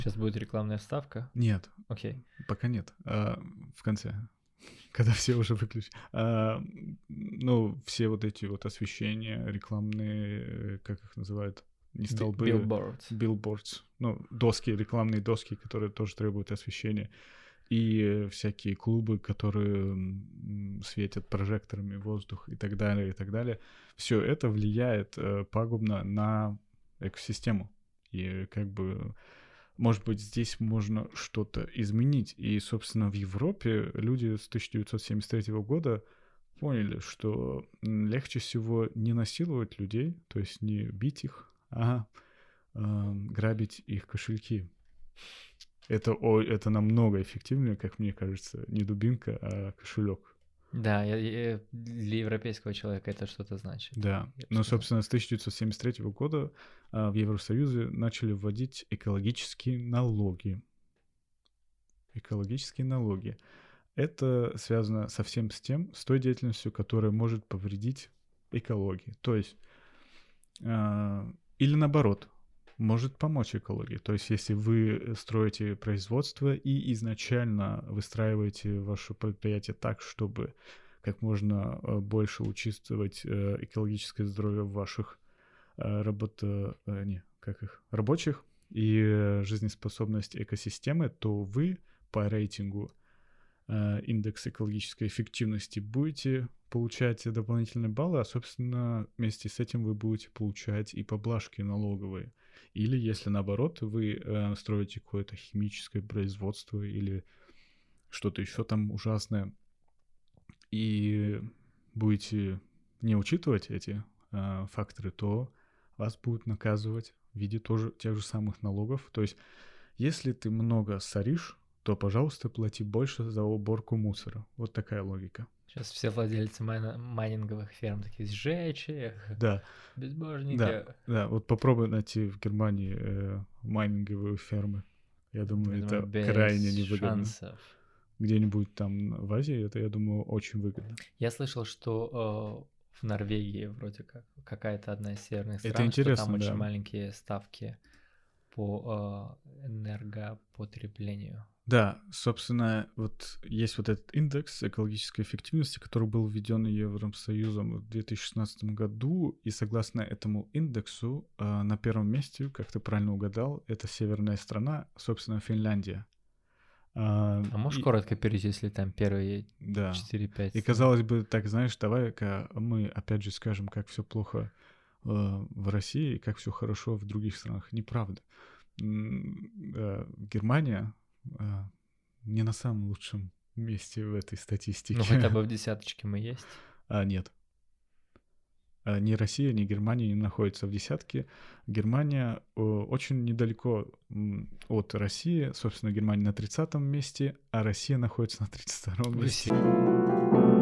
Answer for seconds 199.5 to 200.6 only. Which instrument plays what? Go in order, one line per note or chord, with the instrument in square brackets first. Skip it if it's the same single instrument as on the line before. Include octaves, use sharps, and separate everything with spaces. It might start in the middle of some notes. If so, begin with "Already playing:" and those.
Already playing: [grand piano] C2 B2 F#3 A3 E4
F4
E4 F#4
F4 G4
C2 B2 F#3 A3